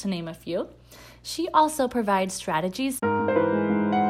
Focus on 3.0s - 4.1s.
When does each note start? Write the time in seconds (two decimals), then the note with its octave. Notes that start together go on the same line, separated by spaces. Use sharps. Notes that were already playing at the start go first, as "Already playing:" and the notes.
3.02 G#2 A#4
3.19 G#2
3.28 C5
3.36 E3 B4
3.52 G#3
3.69 G#2
3.92 F#5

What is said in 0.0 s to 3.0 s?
to name a few. She also provides strategies